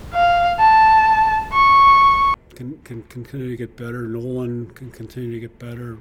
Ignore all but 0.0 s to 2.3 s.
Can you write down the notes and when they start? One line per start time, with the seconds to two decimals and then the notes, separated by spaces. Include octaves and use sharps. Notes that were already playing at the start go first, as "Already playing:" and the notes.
0.14 F5
0.60 A5
1.52 C#6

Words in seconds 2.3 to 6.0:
can, can continue to get better. Nolan can continue to get better.